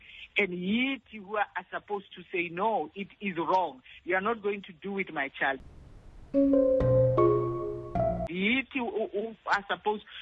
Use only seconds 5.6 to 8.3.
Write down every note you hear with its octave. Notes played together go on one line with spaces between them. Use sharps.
C#4 C#5
C5
B2 C5
F4 G#4 D#5 C#6
A#1 E5 F5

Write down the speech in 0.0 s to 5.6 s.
and yet who are supposed to say no it is wrong. You are not going to do it my child.